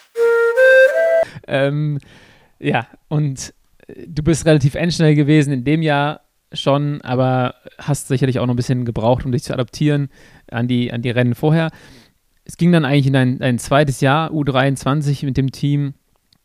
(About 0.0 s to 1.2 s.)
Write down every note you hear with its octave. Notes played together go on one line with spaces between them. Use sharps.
A#4
C5
D5
E5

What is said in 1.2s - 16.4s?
Ähm, ja, und äh, du bist relativ endschnell gewesen in dem Jahr schon, aber hast sicherlich auch noch ein bisschen gebraucht, um dich zu adaptieren an die, an die Rennen vorher. Es ging dann eigentlich in ein, ein zweites Jahr, U23 mit dem Team.